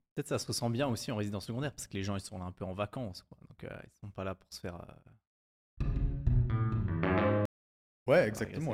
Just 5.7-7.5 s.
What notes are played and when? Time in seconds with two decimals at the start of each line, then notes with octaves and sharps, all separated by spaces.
5.80 C#3
5.96 C#3
6.27 B2
6.49 A2
6.72 F#2
6.88 E2
7.03 F#2
7.17 G#2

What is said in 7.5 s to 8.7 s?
Ouais, exactement.